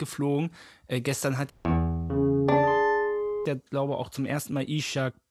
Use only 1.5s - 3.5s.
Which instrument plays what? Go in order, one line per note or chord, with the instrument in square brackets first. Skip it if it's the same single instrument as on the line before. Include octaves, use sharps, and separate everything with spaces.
[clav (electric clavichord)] E2
[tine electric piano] C#3
[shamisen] D4 [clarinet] A5
[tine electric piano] G#4 C6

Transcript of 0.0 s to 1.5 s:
geflogen. Äh, gestern hat